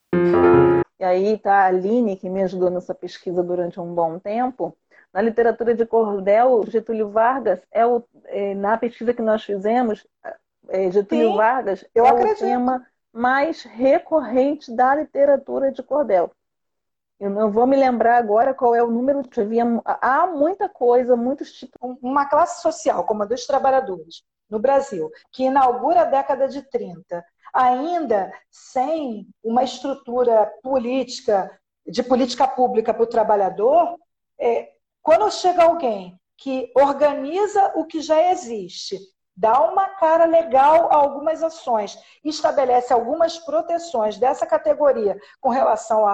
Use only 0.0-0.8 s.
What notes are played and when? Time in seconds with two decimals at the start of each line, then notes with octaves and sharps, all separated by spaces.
0.13 F3
0.33 F2
0.43 F4 A4
0.53 C#3